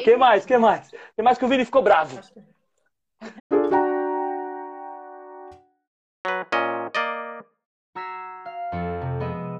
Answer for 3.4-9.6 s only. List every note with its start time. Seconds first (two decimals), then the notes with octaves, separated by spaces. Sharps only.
3.51 D4 F4 G#4 A4 D5
3.71 D4 F#4 F#5 G5 A#5
6.25 F#3 B4
6.52 A#2 C#4 D#5
6.95 A#3 D5 D#5
7.95 F#4 A#5 E6 G#6 B6 C7
8.45 F5
8.72 F2 C4 A4 C#7
9.01 C3
9.19 F3 G#3 B3 D#5 E5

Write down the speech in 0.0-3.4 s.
que mais? Que mais? Tem mais que o Vini ficou bravo.